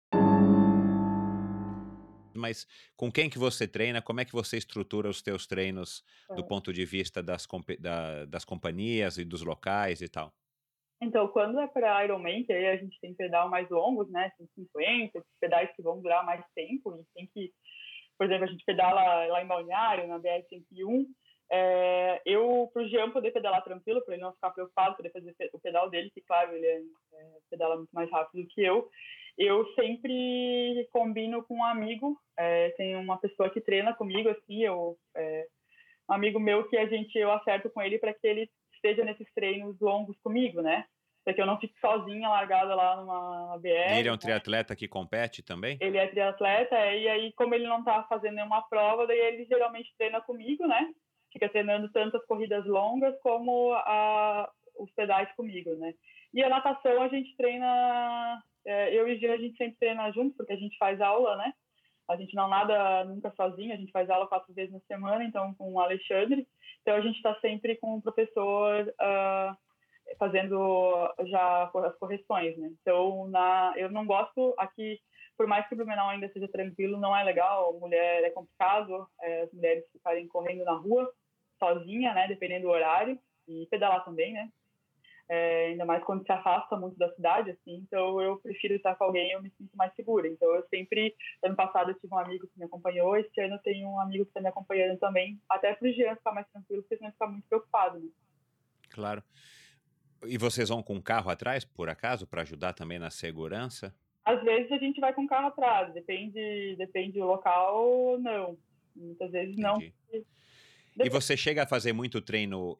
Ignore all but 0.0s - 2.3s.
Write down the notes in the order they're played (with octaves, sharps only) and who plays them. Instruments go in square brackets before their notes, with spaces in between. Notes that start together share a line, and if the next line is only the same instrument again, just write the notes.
[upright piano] G#1 E3 G3 G#3 C#4 A5